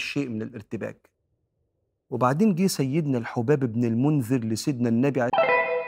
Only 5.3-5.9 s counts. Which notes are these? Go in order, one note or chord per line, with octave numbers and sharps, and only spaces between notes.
G5
E5
C5
B4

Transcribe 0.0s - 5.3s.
شيء من الارتباك. وبعدين جه سيدنا الحباب بن المنذر لسيدنا النبي عليه